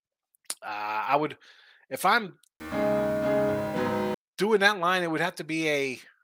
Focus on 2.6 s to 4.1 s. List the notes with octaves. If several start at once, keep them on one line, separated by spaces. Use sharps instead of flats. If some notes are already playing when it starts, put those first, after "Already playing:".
Already playing: D#2
C#3 G#3 D#4 G#4
D#2
C#3 G#3 D#4 G#4
G#1
G#2 F#3 B3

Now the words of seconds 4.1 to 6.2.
doing that line, it would have to be a